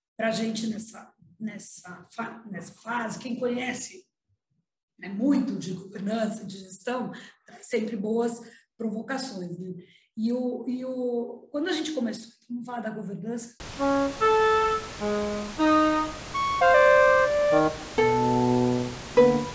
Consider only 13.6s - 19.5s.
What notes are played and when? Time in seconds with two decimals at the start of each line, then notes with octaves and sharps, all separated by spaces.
13.79 C#4
14.21 A4
15.00 G#3
15.58 D#4
16.34 C#6
16.61 C5 F5
16.74 D5
17.51 D#3
17.98 B2 A4
19.17 D3 A#3 B3 B4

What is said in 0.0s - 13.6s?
para a gente nessa, nessa, nessa fase. Quem conhece né, muito de governança, de gestão, traz sempre boas provocações. Né? E, o, e o, quando a gente começou a falar da governança,